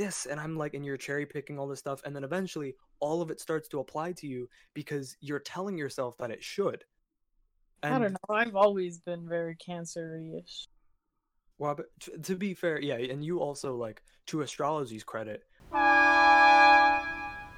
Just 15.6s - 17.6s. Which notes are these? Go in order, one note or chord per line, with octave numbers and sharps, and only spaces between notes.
D4 E4 G#5 D6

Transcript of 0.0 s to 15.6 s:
this and i'm like and you're cherry picking all this stuff and then eventually all of it starts to apply to you because you're telling yourself that it should and I don't know. I've always been very cancer-ish. well but t- to be fair yeah and you also like to astrology's credit